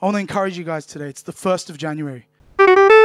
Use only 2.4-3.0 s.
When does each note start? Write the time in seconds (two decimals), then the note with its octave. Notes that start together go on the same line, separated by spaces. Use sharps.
2.59 G4
2.67 F#4
2.76 G4
2.89 A4